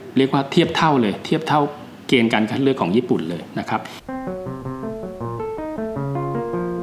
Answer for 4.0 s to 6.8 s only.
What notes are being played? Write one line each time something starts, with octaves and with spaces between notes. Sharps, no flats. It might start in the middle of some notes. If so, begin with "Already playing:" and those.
C4
F#3
C3
C3
A3
F#3
A#2
A4
D#4
A3
C#3
F4
A#3
F3